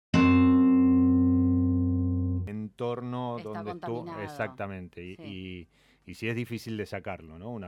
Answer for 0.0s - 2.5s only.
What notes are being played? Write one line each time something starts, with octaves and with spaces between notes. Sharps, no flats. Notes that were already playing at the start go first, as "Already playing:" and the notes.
F#2 C4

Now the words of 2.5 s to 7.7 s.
entorno Está donde estuvo. Exactamente. Y, Sí. y, y sí es difícil de sacarlo, ¿no? Una